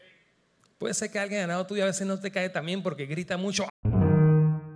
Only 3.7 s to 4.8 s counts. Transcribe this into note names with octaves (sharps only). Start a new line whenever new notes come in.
G#2
F#2
D#3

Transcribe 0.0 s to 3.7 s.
Puede ser que alguien ganado tuyo a veces no te cae también porque grita mucho,